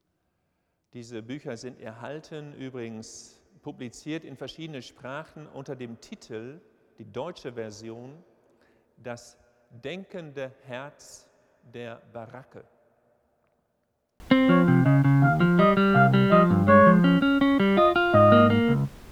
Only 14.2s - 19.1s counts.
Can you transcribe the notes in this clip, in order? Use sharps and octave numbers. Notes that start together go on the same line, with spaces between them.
C4
F3 C#5
C3
C#3 D#5
C#3
D#2 F5
F3
G3 D#5
G3
C2 F5
G3
F3 D#5
G2
G#3 C#5
F3
C#4
C#4
C#4
G3
F4 D#5
F4
G#2 D#5
A#3
A#3
C#2